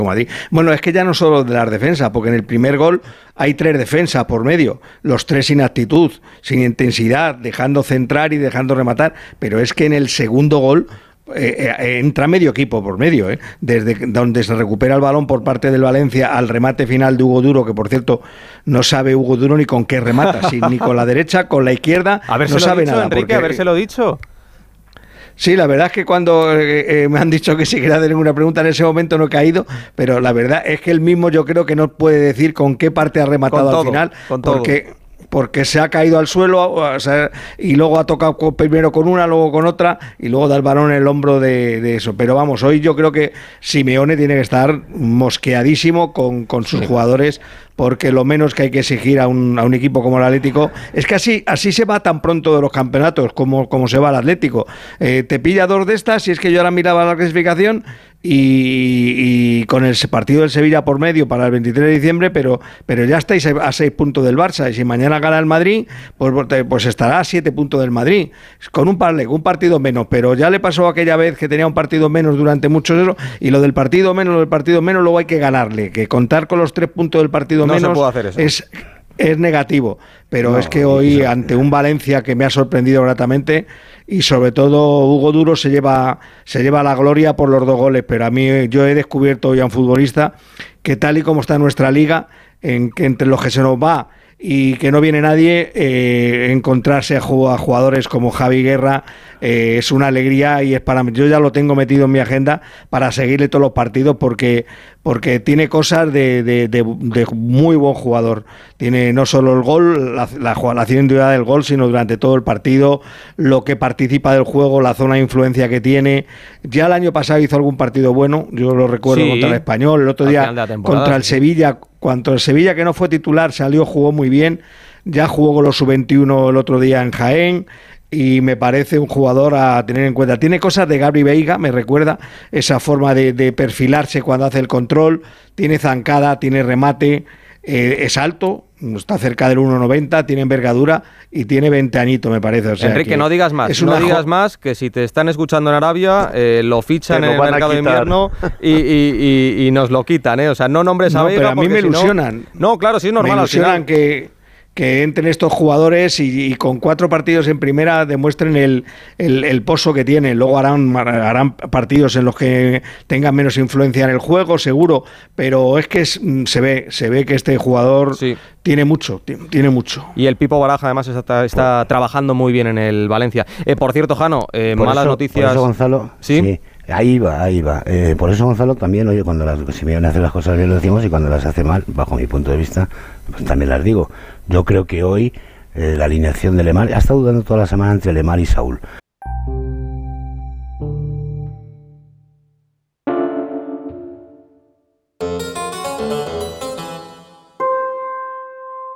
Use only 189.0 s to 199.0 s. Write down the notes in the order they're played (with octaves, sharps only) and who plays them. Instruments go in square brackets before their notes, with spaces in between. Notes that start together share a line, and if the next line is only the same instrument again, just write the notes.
[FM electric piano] B1 G5
[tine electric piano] C3
A2 D3
[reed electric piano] C#4 D4 F4 A4 D5 E5
[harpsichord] F2
A#4
F4
F#4
C#4
D2
D3
E2
B5
C4
E3
[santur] C5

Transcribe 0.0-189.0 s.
de Madrid. Bueno, es que ya no solo de las defensas, porque en el primer gol hay tres defensas por medio, los tres sin actitud, sin intensidad, dejando centrar y dejando rematar, pero es que en el segundo gol eh, eh, entra medio equipo por medio, ¿eh? desde donde se recupera el balón por parte del Valencia al remate final de Hugo Duro, que por cierto no sabe Hugo Duro ni con qué remata, si, ni con la derecha, con la izquierda, no sabe dicho, nada. Enrique, porque- lo dicho. Sí, la verdad es que cuando eh, eh, me han dicho que si quería hacer ninguna pregunta en ese momento no he caído, pero la verdad es que él mismo yo creo que no puede decir con qué parte ha rematado todo, al final, con todo. Porque se ha caído al suelo o sea, y luego ha tocado con- primero con una, luego con otra y luego da el balón en el hombro de, de eso. Pero vamos, hoy yo creo que Simeone tiene que estar mosqueadísimo con, con sus jugadores porque lo menos que hay que exigir a un, a un equipo como el Atlético es que así, así se va tan pronto de los campeonatos como, como se va el Atlético. Eh, te pilla dos de estas, y es que yo ahora miraba la clasificación y, con el partido del Sevilla por medio para el 23 de diciembre, pero, pero ya estáis a seis puntos del Barça y si mañana gana el Madrid, pues, pues estará a siete puntos del Madrid, con un, par, un partido menos, pero ya le pasó aquella vez que tenía un partido menos durante muchos eso, y lo del partido menos, lo del partido menos, luego hay que ganarle, que contar con los tres puntos del partido No se puede hacer eso. es es negativo, pero No, es que hoy ante un Valencia que me ha sorprendido gratamente y sobre todo Hugo Duro se lleva se lleva la gloria por los dos goles, pero a mí yo he descubierto hoy a un futbolista que tal y como está nuestra liga, en que entre los que se nos va y que no viene nadie, eh, encontrarse a ju- a jugadores como Javi Guerra eh, es una alegría y es para mí. Yo ya lo tengo metido en mi agenda para seguirle todos los partidos porque, porque tiene cosas de- de muy buen jugador. Tiene no solo el gol, la, la, la individual del gol, sino durante todo el partido, lo que participa del juego, la zona de influencia que tiene. Ya el año pasado hizo algún partido bueno, yo lo recuerdo Sí. contra el Español, el otro día contra el sí. Sevilla, cuando el Sevilla que no fue titular salió, jugó muy bien, ya jugó con los sub-21 el otro día en Jaén y me parece un jugador a tener en cuenta. Tiene cosas de Gabri Veiga, me recuerda esa forma de, de perfilarse cuando hace el control, tiene zancada, tiene remate, eh, es alto, está cerca del 1,90, tiene envergadura y tiene 20 añitos, me parece. O sea Enrique, que no digas más. es no digas más que si te están escuchando en Arabia, eh, lo fichan en el mercado de invierno y, y- y- y nos lo quitan, ¿eh? O sea, no nombres a No, pero a mí me si no- ilusionan. No, claro, sí es normal. Me al final. ilusionan que, que entren estos jugadores y, y con cuatro partidos en primera demuestren el, el- el pozo que tienen. Luego harán, harán partidos en los que tengan menos influencia en el juego, seguro, pero es que es- mm, se ve, se ve que este jugador tiene mucho, ti- tiene mucho. Y el Pipo Baraja además está, está trabajando muy bien en el Valencia. Eh, por cierto, Jano, eh, Por malas eso- noticias. Por eso, Gonzalo, ¿Sí? Ahí va, ahí va. Eh, por eso, Gonzalo, también, oye, cuando las, Simeone hace las cosas bien lo decimos y cuando las hace mal, bajo mi punto de vista, pues también las digo. Yo creo que hoy eh, la alineación de Lemar, ha estado dudando toda la semana entre Lemar y Saúl.